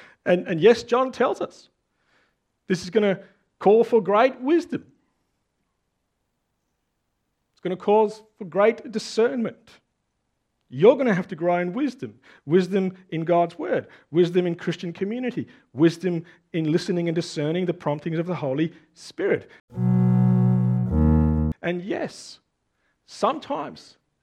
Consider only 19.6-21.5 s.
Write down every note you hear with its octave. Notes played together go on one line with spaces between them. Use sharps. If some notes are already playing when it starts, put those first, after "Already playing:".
B2 F#3
D#2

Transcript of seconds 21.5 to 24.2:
And yes, sometimes